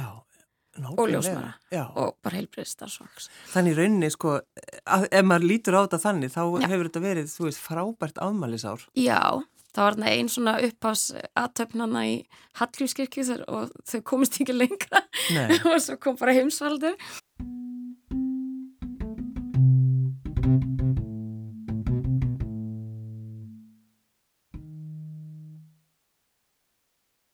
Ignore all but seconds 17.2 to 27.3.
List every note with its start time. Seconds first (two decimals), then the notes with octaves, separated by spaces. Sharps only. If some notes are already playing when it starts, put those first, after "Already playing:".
17.40 B3
18.11 C4
18.82 B3
19.00 A3
19.18 B3
19.36 B3
19.54 C3
20.25 D#3
20.36 B2
20.43 C3
20.62 C3
20.79 C3
20.97 A2
21.68 A2
21.86 B2
22.04 C3
22.22 B2
22.40 A2
24.54 D#3